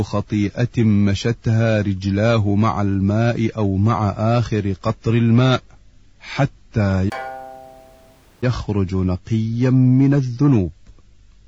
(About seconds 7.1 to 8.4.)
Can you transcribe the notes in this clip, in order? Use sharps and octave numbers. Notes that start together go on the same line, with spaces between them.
C3